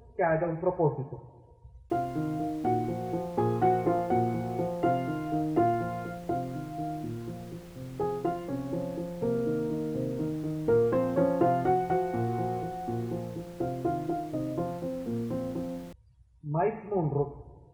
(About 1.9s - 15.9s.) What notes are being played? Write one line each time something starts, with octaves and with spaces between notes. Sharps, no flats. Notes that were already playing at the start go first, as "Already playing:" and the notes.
C3 F4 F5
D#3
D#3
A#2 F#4 F#5
F3
F3
A#2 G#4 G#5
F3 F#4 F#5
F3 F4 F5
A#2 F#4 F#5
F3
F3
C3 F4 F5
D#3
D#3
A#2 F4 F5
F3
F3
C3 F4 F5
D#3
D#3
A#2
F3
F3
C3
F3 G#4 G#5
F3 F4 F5
C3 C#4 C#5
F3
F3
C3 A#3 A#4
D#3
D#3
C3
D#3
D#3
A#2 A#3 A#4
F3 C4 C5
F3 C#4 C#5
C3 F4 F5
F3 F#4 F#5
F3 F#4 F#5
A#2
F3
F3
A#2
F3
F3
C3 F4 F5
D#3 F4 F5
D#3 F4 F5
C3 D#4 D#5
F3 F4
F3 C4
A#2 A#3
F3 C4
F3 C4